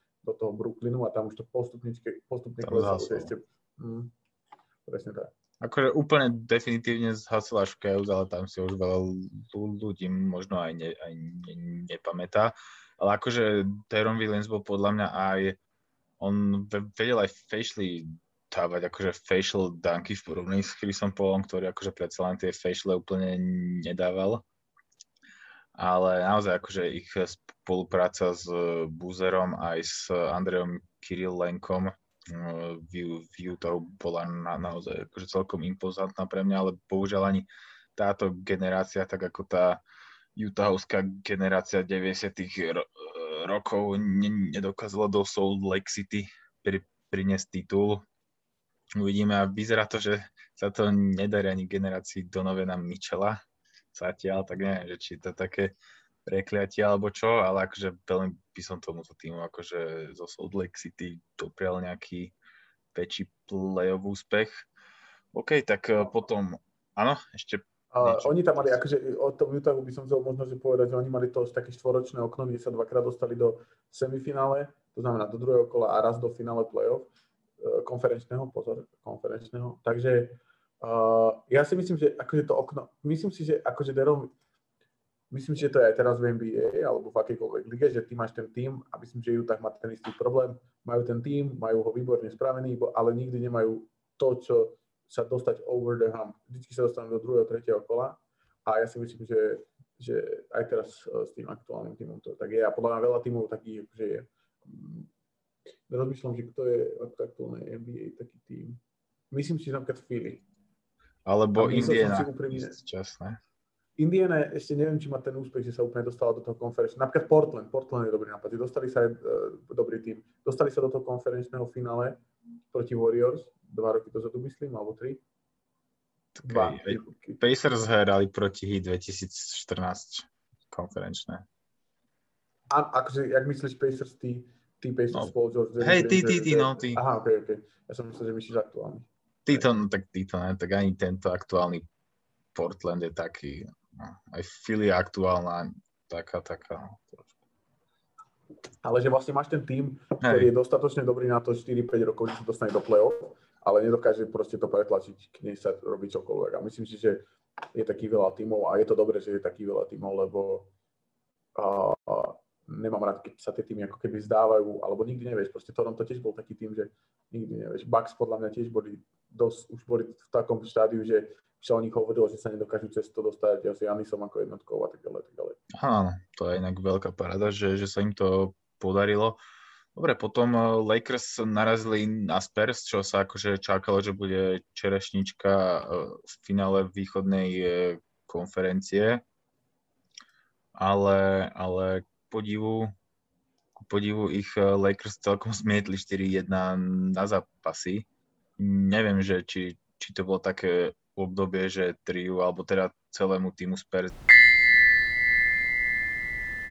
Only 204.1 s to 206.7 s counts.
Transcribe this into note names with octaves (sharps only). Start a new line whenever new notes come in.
A6 B6 C7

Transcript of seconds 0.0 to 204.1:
do toho Brooklynu a tam už to postupne, postupne klesalo, ešte, mm, presne tak. Akože úplne definitívne zhasil až Chaos, ale tam si už veľa ľudí možno aj, ne, aj ne, nepamätá. Ale akože Teron Williams bol podľa mňa aj on vedel aj facially dávať akože facial dunky v porovnaní s Chrisom Paulom, ktorý akože predsa len tie facial úplne nedával. Ale naozaj akože ich spolupráca s Buzerom aj s Andreom Kirillenkom eh, v, v Utah bola na, naozaj akože celkom impozantná pre mňa, ale bohužiaľ ani táto generácia, tak ako tá Utahovská generácia 90 rokov nedokázalo do Soul Lake City pri, priniesť titul. Uvidíme a vyzerá to, že sa to nedarí ani generácii Donovena Michela zatiaľ, tak neviem, že či to také prekliatie alebo čo, ale akože veľmi by som tomuto týmu akože zo Salt Lake City doprial nejaký väčší play-off úspech. OK, tak eh, potom, áno, ešte a oni tam mali, akože o tom Utahu by som chcel možno že povedať, že oni mali to také štvoročné okno, kde sa dvakrát dostali do semifinále, to znamená do druhého kola a raz do finále playoff e, konferenčného, pozor, konferenčného. Takže uh, ja si myslím, že akože to okno, myslím si, že akože Deron, myslím, že to je aj teraz v NBA alebo v akejkoľvek lige, že ty máš ten tým a myslím, že Utah má ten istý problém. Majú ten tým, majú ho výborne spravený, ale nikdy nemajú to, čo sa dostať over the hump. Vždycky sa dostanú do druhého, tretieho kola a ja si myslím, že, že aj teraz e, s tým aktuálnym týmom to tak je a podľa mňa veľa týmov takých, že je. Mm, rozmýšľam, že kto je aktuálnej NBA taký tým. Myslím si, že napríklad Philly. Alebo Indiana. Čas, ne? Indiana ešte neviem, či má ten úspech, že sa úplne dostala do toho konferenčného. Napríklad Portland. Portland je dobrý nápad. Dostali sa aj uh, dobrý tým. Dostali sa do toho konferenčného finále proti Warriors dva roky dozadu, myslím, alebo tri. Dva. Pacers hrali proti Heat 2014 konferenčné. A akože, jak myslíš Pacers, ty, ty Pacers no. spolu George Hej, ty, ty, ty, no, ty. Aha, ok, ok. Ja som myslel, že myslíš aktuálny. Títo, no tak títo, ne, tak ani tento aktuálny Portland je taký, no, aj Philly je aktuálna, taká, taká. No, Ale že vlastne máš ten tým, ktorý je dostatočne dobrý na to 4-5 rokov, že sa dostane do play-off ale nedokáže proste to pretlačiť, k nej sa robí čokoľvek. A myslím si, že je taký veľa tímov a je to dobré, že je taký veľa tímov, lebo uh, nemám rád, keď sa tie týmy ako keby zdávajú, alebo nikdy nevieš. Proste Toronto tiež bol taký tým, že nikdy nevieš. Bucks podľa mňa tiež boli dosť, už boli v takom štádiu, že sa o nich hovorilo, že sa nedokážu cez to dostať ja si Janisom ako jednotkou a tak ďalej. Tak ďalej. Áno, to je inak veľká parada, že, že sa im to podarilo. Dobre, potom eh, Lakers narazili na Spurs, čo sa akože čakalo, že bude čerešnička eh, v finále východnej eh, konferencie. Ale, ale podivu, k podivu ich Lakers celkom zmietli 4-1 na zápasy. Neviem, že či, či to bolo také obdobie, že triu, alebo teda celému týmu Spurs